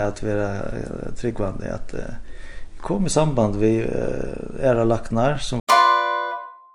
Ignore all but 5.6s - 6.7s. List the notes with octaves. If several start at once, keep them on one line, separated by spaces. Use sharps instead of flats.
F4 B4 D5 C6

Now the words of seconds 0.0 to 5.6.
at vi er tryggvande at uh, kom i samband vi eh, era laknar som